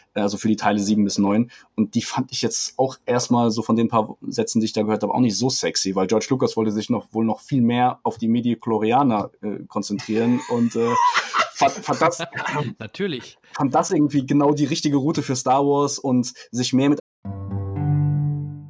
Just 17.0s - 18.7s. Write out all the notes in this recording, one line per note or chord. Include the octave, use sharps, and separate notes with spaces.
G2
G2
D3